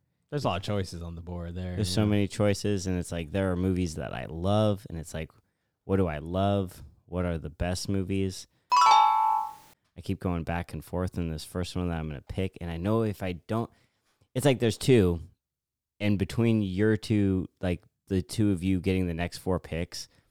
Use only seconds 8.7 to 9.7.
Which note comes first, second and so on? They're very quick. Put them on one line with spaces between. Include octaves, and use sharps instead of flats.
B5 C#6 E6 A5 G#5